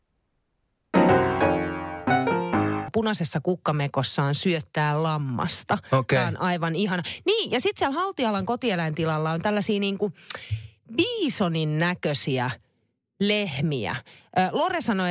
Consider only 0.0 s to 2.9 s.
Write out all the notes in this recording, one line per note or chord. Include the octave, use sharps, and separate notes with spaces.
D#3 F3 F#3 B3 C#4 D#4
C2 F#2 F#4 C5
F2 D#3 C#5 G#5
C3 F#5
F3 A#4
G#1 G#2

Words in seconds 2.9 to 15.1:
punaisessa kukkamekossaan syöttää lammasta. Okei. Tämä on aivan ihana. Niin, ja sitten siellä Haltialan kotieläintilalla on tällaisia niin kuin biisonin näköisiä lehmiä. Ö, Lore sanoi,